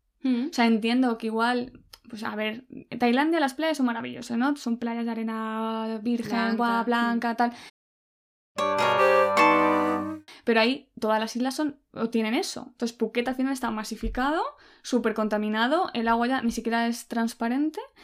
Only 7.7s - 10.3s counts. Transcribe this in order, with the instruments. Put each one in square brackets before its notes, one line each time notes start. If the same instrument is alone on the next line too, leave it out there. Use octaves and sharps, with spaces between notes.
[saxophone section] G2 D5 [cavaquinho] C#5
[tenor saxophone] B2 [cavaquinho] G#4 A#4 C#5 [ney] A5
[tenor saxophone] G4 [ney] C5
[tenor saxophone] B3 [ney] D#4 [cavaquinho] A5 C6 C#6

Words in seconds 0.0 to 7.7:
Mm. O sea, entiendo que igual. Pues a ver, en Tailandia las playas son maravillosas, ¿no? Son playas de arena virgen, Blanca, blanca, tal.